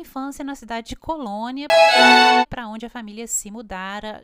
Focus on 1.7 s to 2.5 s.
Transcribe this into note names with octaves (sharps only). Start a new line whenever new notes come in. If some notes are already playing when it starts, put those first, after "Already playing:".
Already playing: E5 G#5
B3 F#4 A4 F#5 A5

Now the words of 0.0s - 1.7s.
infância na cidade de Colônia,